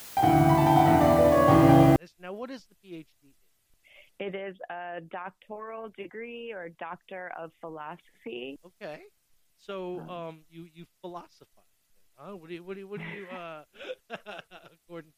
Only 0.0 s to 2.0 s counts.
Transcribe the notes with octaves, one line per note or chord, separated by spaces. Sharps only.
G5
D2 C#3 E3 F#5
B5
A5
G5
F#5
E2 D3 E5
D5
B4
C#5
C#2 C#3 E3 G5
G5